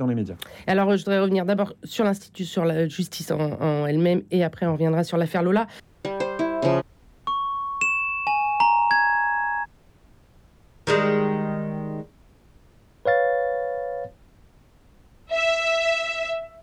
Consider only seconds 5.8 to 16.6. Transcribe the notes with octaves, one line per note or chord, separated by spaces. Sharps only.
G3
C5
E4
C#3 F3
C#6
E7
G#5
A#5
G#6
D#3 G3 G#3
B4 C#5 F5 A6
E5